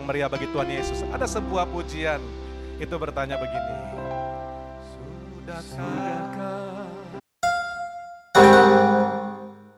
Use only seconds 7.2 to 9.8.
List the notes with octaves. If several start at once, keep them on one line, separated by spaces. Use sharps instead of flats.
F5
G#2 D#3 G3 C4 F#5
G5
F#5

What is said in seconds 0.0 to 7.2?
meriah bagi Tuhan Yesus. Ada sebuah pujian, itu bertanya begini. Sudahkah